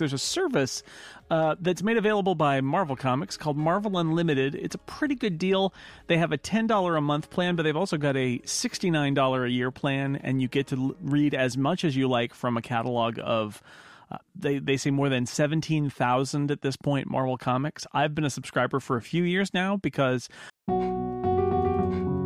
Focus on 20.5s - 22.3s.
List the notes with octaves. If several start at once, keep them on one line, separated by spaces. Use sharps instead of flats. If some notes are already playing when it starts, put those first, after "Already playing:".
B1 F#4
B2
F#1 F#4
G4
E2 F#4
G4
F#2 F#4
C#3